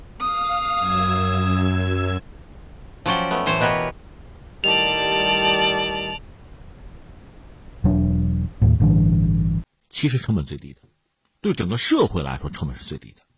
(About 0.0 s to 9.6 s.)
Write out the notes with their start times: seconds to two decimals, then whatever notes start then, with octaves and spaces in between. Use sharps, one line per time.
0.21 F5 D#6
0.78 F#2 E6 G#6
3.06 F3 F#3 C#4 D5 G5
3.31 A3 B3
3.46 A2 E3 C5 C#5
3.60 B2 B3 G4 A#4 B4 C#5
4.64 A2 D#3 G3 D5 A5 F7
7.84 E1 F#3 D4
8.62 D#2 A2
8.80 A1 G2 D3 E3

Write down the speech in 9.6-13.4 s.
其实成本最低的，对整个社会来说成本是最低的，